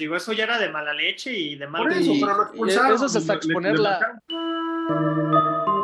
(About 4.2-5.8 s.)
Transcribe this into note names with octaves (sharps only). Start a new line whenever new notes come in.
E4 F#7
D#3 D5
E5 D#6
G3 C6